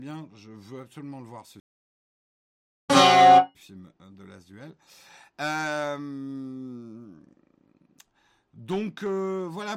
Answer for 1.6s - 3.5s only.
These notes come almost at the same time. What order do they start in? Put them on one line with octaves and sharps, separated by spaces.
C#4 C3 F#3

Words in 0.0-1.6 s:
bien. Je veux absolument le voir, ce